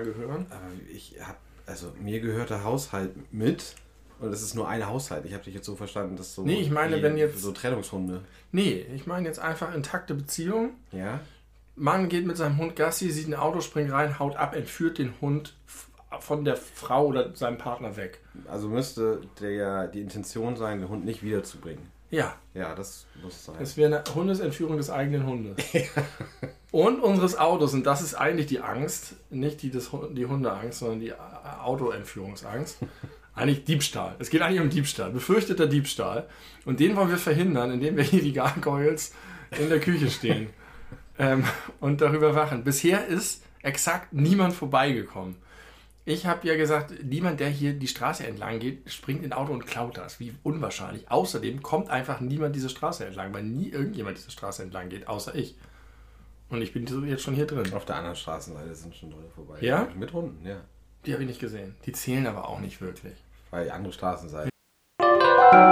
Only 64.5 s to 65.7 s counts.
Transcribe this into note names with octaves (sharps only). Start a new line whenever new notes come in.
F4 G4 D5
B4 C5
F#5 G5 E6
F#3 D#4 F6 D7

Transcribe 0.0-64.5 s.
gehören? aber ich hab, also mir gehört der Haushalt mit. Und es ist nur ein Haushalt. Ich habe dich jetzt so verstanden, dass so. Nee, ich meine, wenn jetzt- So Trennungshunde. Nee, ich meine jetzt einfach intakte Beziehung. Ja? Mann geht mit seinem Hund Gassi, sieht ein Auto, springt rein, haut ab, entführt den Hund von der Frau oder seinem Partner weg. Also müsste der die Intention sein, den Hund nicht wiederzubringen. Ja, Ja, das muss sein. es wäre eine Hundesentführung des eigenen Hundes. Und unseres Autos. Und das ist eigentlich die Angst. Nicht die, des, die Hundeangst, sondern die äh, Autoentführungsangst. Eigentlich Diebstahl. Es geht eigentlich um Diebstahl. Befürchteter Diebstahl. Und den wollen wir verhindern, indem wir hier wie Gargoyles in der Küche stehen. ähm, und darüber wachen. Bisher ist exakt niemand vorbeigekommen. Ich habe ja gesagt, niemand, der hier die Straße entlang geht, springt in Auto und klaut das. Wie unwahrscheinlich. Außerdem kommt einfach niemand diese Straße entlang, weil nie irgendjemand diese Straße entlang geht, außer ich. Und ich bin jetzt schon hier drin. Auf der anderen Straßenseite sind schon Leute vorbei. Ja? Mit Hunden, ja. Die habe ich nicht gesehen. Die zählen aber auch nicht wirklich. Weil die andere Straßenseite.